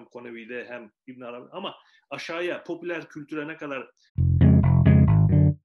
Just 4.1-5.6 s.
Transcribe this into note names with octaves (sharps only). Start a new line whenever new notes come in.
F1
F2 C#3 G#3
F1
F2 C#3 G#3
G#1
F#2 D3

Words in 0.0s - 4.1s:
Hem Konevi'de hem İbn Arabi. Ama aşağıya popüler kültüre ne kadar